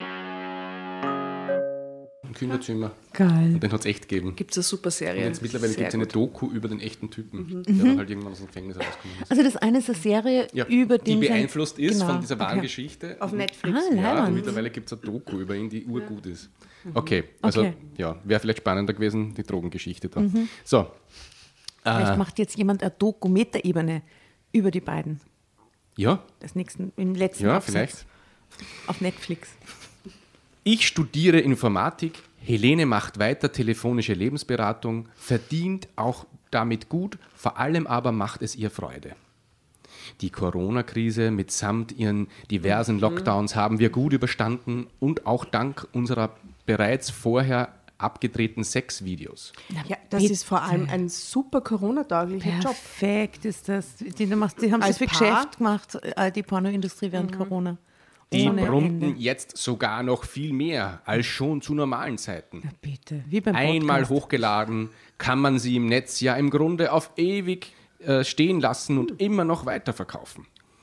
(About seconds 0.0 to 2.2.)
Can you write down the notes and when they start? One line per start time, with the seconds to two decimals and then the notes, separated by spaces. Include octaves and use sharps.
0.01 F#3 C#4
1.03 C#3 D6 D#6
1.48 C#5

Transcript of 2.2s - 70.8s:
Im Kinderzimmer. Geil. Und den hat es echt gegeben. Gibt es eine super Und Serie. jetzt mittlerweile gibt es eine. Doku über den echten Typen, Mhm. der dann halt irgendwann aus dem Gefängnis rausgekommen ist. Also das eine ist eine Serie Ja, über die den sein- beeinflusst ist Genau, von dieser wahren okay. Geschichte. Auf Und- Netflix. Ah, Ja, und mittlerweile gibt es eine Doku über ihn, die urgut ist. Okay, also Okay. ja, wäre vielleicht spannender gewesen, die Drogengeschichte da. Mhm. So, Vielleicht macht jetzt jemand eine Doku-Meta-Ebene über die beiden. Ja, Das nächsten, im letzten ja, Absatz vielleicht. auf Netflix. Ich studiere Informatik. Helene macht weiter telefonische Lebensberatung, verdient auch damit gut, vor allem aber macht es ihr Freude. Die Corona-Krise mitsamt ihren diversen Lockdowns haben wir gut überstanden und auch dank unserer bereits vorher abgedrehten Sexvideos. Ja, das bitte. ist vor allem ein super Corona-tauglicher Job. Perfekt ist das. Die, die, haben Als so viel? Geschäft gemacht, äh, die Pornoindustrie während Corona. Die Ohne brummten Ende. jetzt sogar noch viel mehr als schon zu normalen Zeiten. Ja, bitte, wie beim Einmal Podcast. hochgeladen, kann man sie im Netz ja im Grunde auf ewig äh, stehen lassen und immer noch weiterverkaufen.